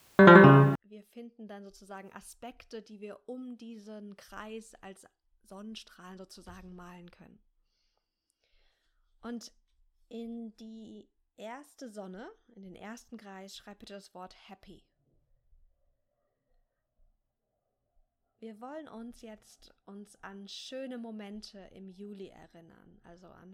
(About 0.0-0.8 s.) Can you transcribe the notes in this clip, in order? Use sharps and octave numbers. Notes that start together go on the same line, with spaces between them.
G3
F3
G3
C#3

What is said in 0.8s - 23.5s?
wir finden dann sozusagen Aspekte, die wir um diesen Kreis als Sonnenstrahlen sozusagen malen können. Und in die erste Sonne, in den ersten Kreis, schreib bitte das Wort happy. Wir wollen uns jetzt uns an schöne Momente im Juli erinnern, also an